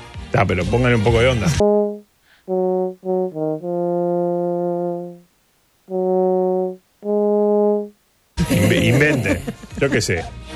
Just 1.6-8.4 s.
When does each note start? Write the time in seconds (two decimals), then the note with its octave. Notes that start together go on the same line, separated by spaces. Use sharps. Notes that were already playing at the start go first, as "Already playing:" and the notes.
Already playing: G#3
2.48 F#3
3.05 F#3
3.34 D#3
3.62 F3
5.90 F#3
7.05 G#3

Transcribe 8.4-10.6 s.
Inve- Invente. Yo qué sé.